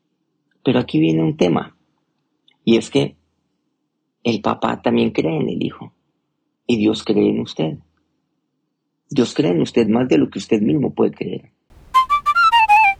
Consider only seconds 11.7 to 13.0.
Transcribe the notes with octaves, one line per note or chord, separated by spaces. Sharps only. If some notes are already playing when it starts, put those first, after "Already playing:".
C6
D6
D6
F6
E6
A#5
A5
G#5
A5
G5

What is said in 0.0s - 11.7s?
Pero aquí viene un tema, y es que el papá también cree en el hijo, y Dios cree en usted. Dios cree en usted más de lo que usted mismo puede creer